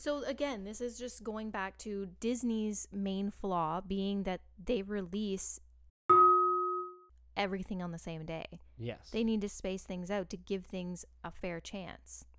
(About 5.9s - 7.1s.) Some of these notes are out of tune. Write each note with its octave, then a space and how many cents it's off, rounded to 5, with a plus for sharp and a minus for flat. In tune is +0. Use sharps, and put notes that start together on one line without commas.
F#4 -40 D#6 +30